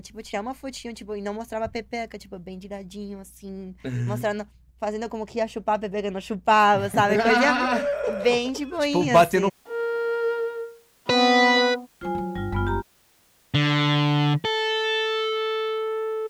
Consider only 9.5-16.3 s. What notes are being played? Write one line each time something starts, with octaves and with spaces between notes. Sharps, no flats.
A#4
B3 C4 B4
F#3 E4 F4 C5 G#5
F3 F#3
G1 G3 F4
F#1 G#3 B3 F4
G4 A#5
D3
A4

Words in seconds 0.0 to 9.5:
Tipo, tirar uma fotinho, tipo, e não mostrava a pepeca, tipo, bem de ladinho, assim, mostrando, fazendo como que ia chupar a pepeca, não chupava, sabe? Coisa bem de boinha, Tipo, bater assim.